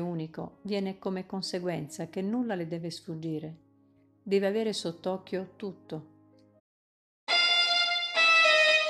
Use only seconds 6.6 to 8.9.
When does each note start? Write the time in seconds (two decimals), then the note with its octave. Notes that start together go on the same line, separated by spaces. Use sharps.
7.29 F5
8.15 E5
8.45 D#5